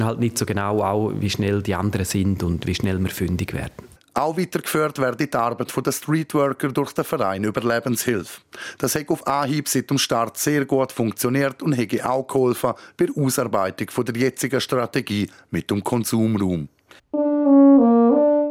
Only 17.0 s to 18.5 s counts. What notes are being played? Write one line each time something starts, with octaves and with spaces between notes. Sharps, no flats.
D4
C#4
A#3
D4